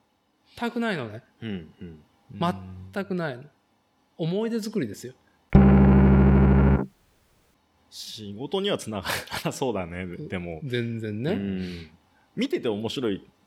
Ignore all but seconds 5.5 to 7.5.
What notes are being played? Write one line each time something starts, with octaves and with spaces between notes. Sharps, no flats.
C#2 G3